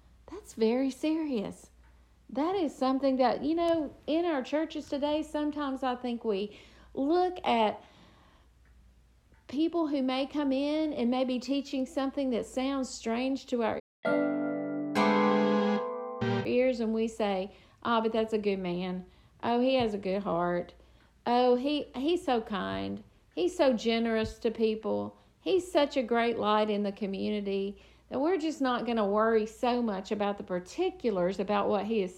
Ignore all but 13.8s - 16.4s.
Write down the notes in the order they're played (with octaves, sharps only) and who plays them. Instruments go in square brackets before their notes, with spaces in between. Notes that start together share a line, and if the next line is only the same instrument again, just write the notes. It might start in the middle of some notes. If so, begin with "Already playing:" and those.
[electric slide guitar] D3 G3 E5 [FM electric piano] B3 D4 F5
[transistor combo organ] G#3 [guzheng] A3 B3 C5 [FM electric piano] G5 C6 D6
[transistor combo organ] A#2 G3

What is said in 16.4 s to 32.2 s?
ears, and we say, Oh, but that's a good man. Oh, he has a good heart. Oh, he, he's so kind. He's so generous to people. He's such a great light in the community we're just not going to worry so much about the particulars about what he is